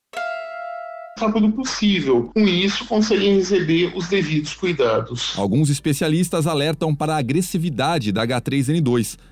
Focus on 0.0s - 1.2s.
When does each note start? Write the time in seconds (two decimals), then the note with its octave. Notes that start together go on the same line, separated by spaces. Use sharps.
0.13 E5 F5